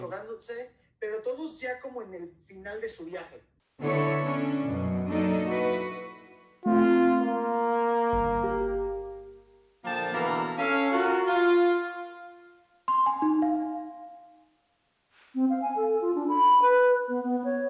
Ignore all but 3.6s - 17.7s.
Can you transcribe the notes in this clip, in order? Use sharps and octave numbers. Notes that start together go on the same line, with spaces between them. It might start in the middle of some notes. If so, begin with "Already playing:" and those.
D3 B3 E4 A4 C#5
C#4 D4
F#2 B2
F#3 A#3 D4 D#4 A4 D#5
E4 F#4 B4
A3 C4 F4
A#3 C6
G1
G4
A#2 D3 F3 A#3 G5 A5
B2 D3 E3 A#3 A4 A#4
C#4 A4 F5
F4 F#4 A#4
F4
C6
G#5
D#4
F5
C4
F5
G#5
A4
F4
D4
B5
B4
B3
B3
C#5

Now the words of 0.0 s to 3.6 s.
drogándose, pero todos ya como en el final de su viaje.